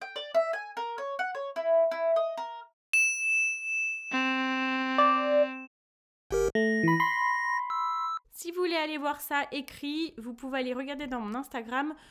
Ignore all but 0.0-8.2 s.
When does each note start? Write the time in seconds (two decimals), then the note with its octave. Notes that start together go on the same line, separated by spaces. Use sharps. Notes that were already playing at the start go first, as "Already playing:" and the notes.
0.02 G5
0.16 D5
0.35 E5
0.53 G#5
0.77 A#4
0.98 C#5
1.19 F#5
1.35 C#5
1.56 E4
1.91 E4
2.16 D#5
2.37 A#4
2.93 E7
4.12 C4
4.98 D5
6.31 G1 G4 A#4
6.55 A3 A#6
6.83 E3 B5
7.00 B5 C6
7.70 E6